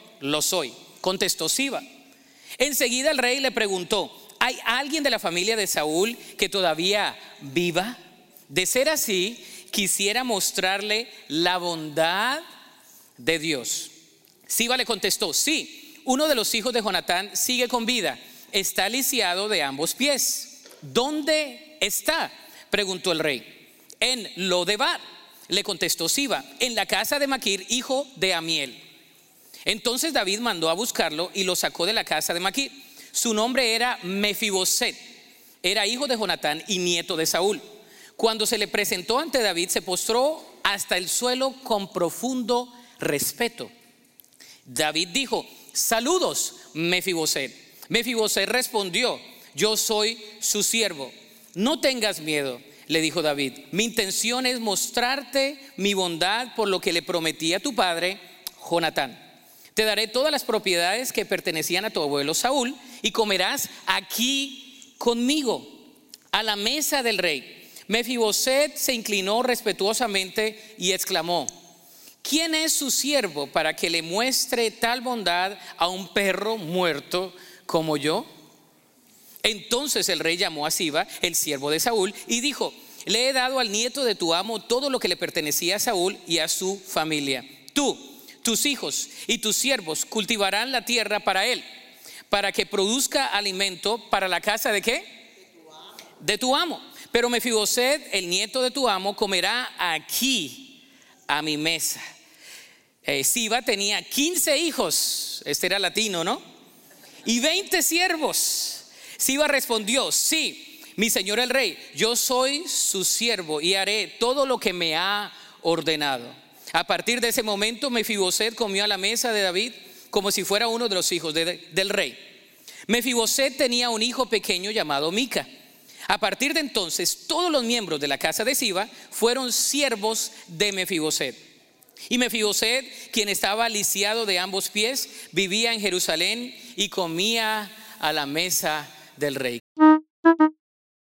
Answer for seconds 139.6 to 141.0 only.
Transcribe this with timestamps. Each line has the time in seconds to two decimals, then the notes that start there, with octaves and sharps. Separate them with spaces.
139.79 D#4
140.25 E4
140.40 D#4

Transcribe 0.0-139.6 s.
lo soy, contestó Siba. Enseguida el rey le preguntó, ¿hay alguien de la familia de Saúl que todavía viva? De ser así, quisiera mostrarle la bondad de Dios. Siba le contestó, sí, uno de los hijos de Jonatán sigue con vida, está lisiado de ambos pies. ¿Dónde está? preguntó el rey. En Lodebar, le contestó Siba, en la casa de Maquir, hijo de Amiel. Entonces David mandó a buscarlo y lo sacó de la casa de Maquir. Su nombre era Mefiboset, era hijo de Jonatán y nieto de Saúl. Cuando se le presentó ante David, se postró hasta el suelo con profundo respeto. David dijo, saludos, Mefiboset. Mefiboset respondió, yo soy su siervo. No tengas miedo, le dijo David. Mi intención es mostrarte mi bondad por lo que le prometí a tu padre, Jonatán. Te daré todas las propiedades que pertenecían a tu abuelo Saúl y comerás aquí conmigo, a la mesa del rey. Mefiboset se inclinó respetuosamente y exclamó: ¿Quién es su siervo para que le muestre tal bondad a un perro muerto como yo? Entonces el rey llamó a Siba, el siervo de Saúl, y dijo, le he dado al nieto de tu amo todo lo que le pertenecía a Saúl y a su familia. Tú, tus hijos y tus siervos cultivarán la tierra para él, para que produzca alimento para la casa de qué? De tu amo. Pero Mefiboset, el nieto de tu amo, comerá aquí a mi mesa. Eh, Siba tenía 15 hijos, este era latino, ¿no? Y 20 siervos. Siba respondió, sí, mi señor el rey, yo soy su siervo y haré todo lo que me ha ordenado. A partir de ese momento, Mefiboset comió a la mesa de David como si fuera uno de los hijos del rey. Mefiboset tenía un hijo pequeño llamado Mica. A partir de entonces, todos los miembros de la casa de Siba fueron siervos de Mefiboset. Y Mefiboset, quien estaba lisiado de ambos pies, vivía en Jerusalén y comía a la mesa del rey.